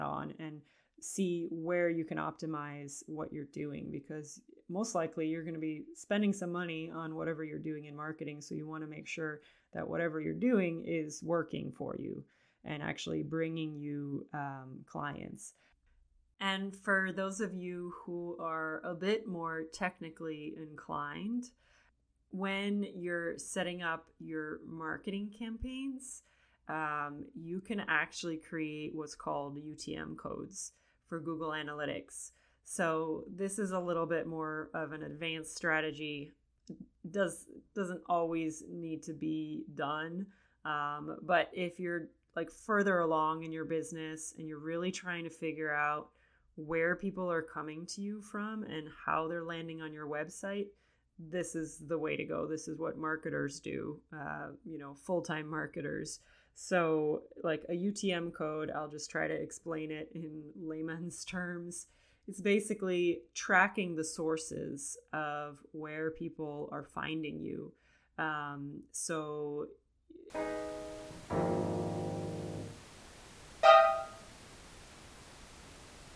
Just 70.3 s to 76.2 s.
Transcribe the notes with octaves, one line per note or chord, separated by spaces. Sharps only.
D#4 G#4 B4
G#1 F2 A#3 E4 A#5
D#5 E5 G5 D#6 F6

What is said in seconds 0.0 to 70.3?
on and see where you can optimize what you're doing because most likely you're going to be spending some money on whatever you're doing in marketing. So you want to make sure that whatever you're doing is working for you and actually bringing you um, clients. And for those of you who are a bit more technically inclined, when you're setting up your marketing campaigns, um, you can actually create what's called UTM codes for Google Analytics. So this is a little bit more of an advanced strategy. Does doesn't always need to be done, um, but if you're like further along in your business and you're really trying to figure out where people are coming to you from and how they're landing on your website, this is the way to go. This is what marketers do, uh, you know, full time marketers. So, like a UTM code, I'll just try to explain it in layman's terms. It's basically tracking the sources of where people are finding you. Um, so,